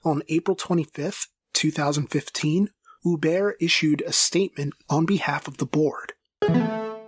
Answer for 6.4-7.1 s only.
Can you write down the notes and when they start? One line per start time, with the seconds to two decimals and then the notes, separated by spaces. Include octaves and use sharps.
6.42 G#4
6.48 E3
6.54 B3
6.60 A3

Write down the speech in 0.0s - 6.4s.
On April 25th, 2015, Huber issued a statement on behalf of the board.